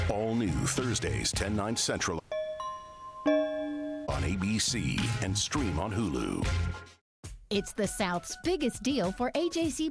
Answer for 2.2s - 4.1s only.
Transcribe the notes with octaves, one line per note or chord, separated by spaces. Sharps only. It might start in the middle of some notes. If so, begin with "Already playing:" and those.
D#5
C6
D4 D#5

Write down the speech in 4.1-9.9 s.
on ABC and stream on Hulu. It's the South's biggest deal for AJC